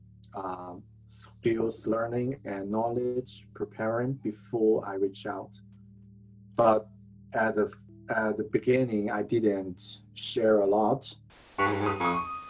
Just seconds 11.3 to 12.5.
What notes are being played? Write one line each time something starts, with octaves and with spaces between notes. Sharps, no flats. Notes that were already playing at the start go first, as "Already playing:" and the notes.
G2 C#6
G#2
G2
G#2
G2 D#6
F2 D#6
C#6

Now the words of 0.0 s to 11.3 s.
um, skills learning and knowledge preparing before I reach out. But at the at the beginning, I didn't share a lot